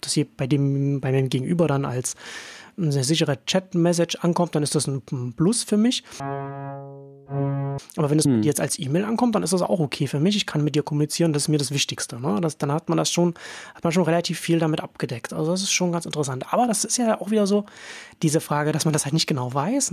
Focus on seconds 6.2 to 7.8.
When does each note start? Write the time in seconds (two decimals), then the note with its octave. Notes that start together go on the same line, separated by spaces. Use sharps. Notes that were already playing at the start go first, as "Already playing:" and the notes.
Already playing: C#3
7.30 C#3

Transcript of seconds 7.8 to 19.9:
Aber wenn es hm. jetzt als E-Mail ankommt, dann ist das auch okay für mich. Ich kann mit dir kommunizieren, das ist mir das Wichtigste. Ne? Das, dann hat man das schon, hat man schon relativ viel damit abgedeckt. Also das ist schon ganz interessant. Aber das ist ja auch wieder so diese Frage, dass man das halt nicht genau weiß.